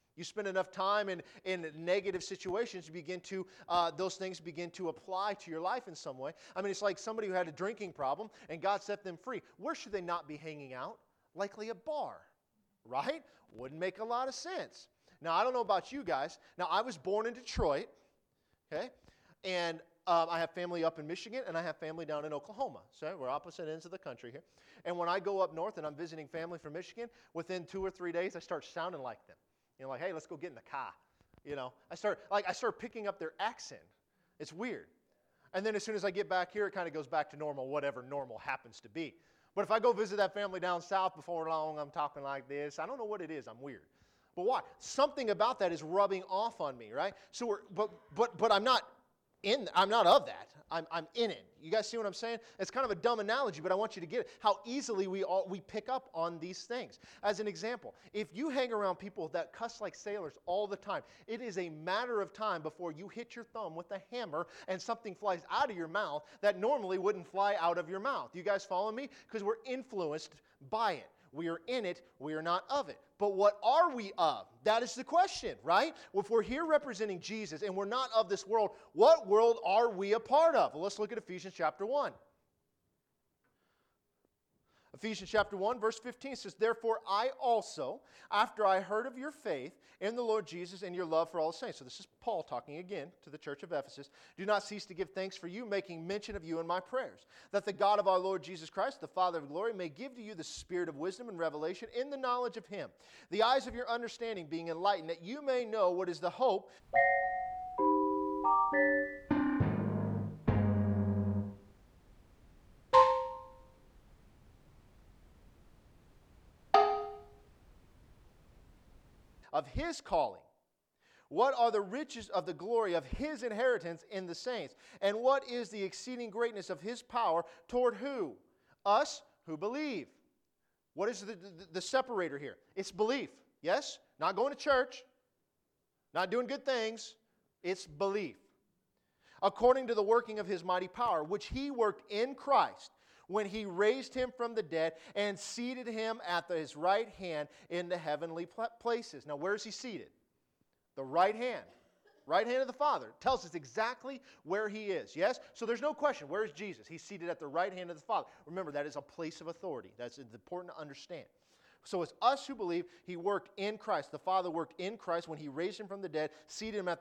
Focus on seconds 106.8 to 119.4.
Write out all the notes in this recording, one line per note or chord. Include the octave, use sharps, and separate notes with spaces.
C#5 F5 F#5 A#6 C7
F#5
D#4 G4 C5 B5
G5 A#5 D6
D4 G4 C#5 A6 B6
C4 D4
G#2 D#3 G3 A3
G2 G#3 A#3
C5 A5 A#5 C6
G#4 F5 G5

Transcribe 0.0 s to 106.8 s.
You spend enough time in, in negative situations, you begin to, uh, those things begin to apply to your life in some way. I mean, it's like somebody who had a drinking problem and God set them free. Where should they not be hanging out? Likely a bar, right? Wouldn't make a lot of sense. Now, I don't know about you guys. Now, I was born in Detroit, okay? And um, I have family up in Michigan and I have family down in Oklahoma. So we're opposite ends of the country here. And when I go up north and I'm visiting family from Michigan, within two or three days, I start sounding like them. You know, like, hey, let's go get in the car. You know, I start like I start picking up their accent. It's weird. And then as soon as I get back here, it kind of goes back to normal, whatever normal happens to be. But if I go visit that family down south before long, I'm talking like this. I don't know what it is. I'm weird. But why? Something about that is rubbing off on me, right? So we're, but, but, but I'm not in i'm not of that. I'm, I'm in it. You guys see what i'm saying? It's kind of a dumb analogy but i want you to get it. How easily we all we pick up on these things. As an example if you hang around people that cuss like sailors all the time it is a matter of time before you hit your thumb with a hammer and something flies out of your mouth that normally wouldn't fly out of your mouth. You guys follow me? Because we're influenced by it we are in it, we are not of it. But what are we of? That is the question, right? If we're here representing Jesus and we're not of this world, what world are we a part of? Well, let's look at Ephesians chapter 1. Ephesians chapter 1, verse 15 says, Therefore I also, after I heard of your faith in the Lord Jesus and your love for all the saints. So this is Paul talking again to the church of Ephesus. Do not cease to give thanks for you, making mention of you in my prayers, that the God of our Lord Jesus Christ, the Father of glory, may give to you the spirit of wisdom and revelation in the knowledge of him, the eyes of your understanding being enlightened, that you may know what is the hope